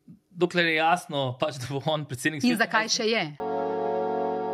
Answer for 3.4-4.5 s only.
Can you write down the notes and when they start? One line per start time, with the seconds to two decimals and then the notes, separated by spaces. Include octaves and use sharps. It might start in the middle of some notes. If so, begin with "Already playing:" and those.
Already playing: A2 F#3 A#3 C#4
3.54 A3 A4
3.68 A3 A4
3.82 G#3 G#4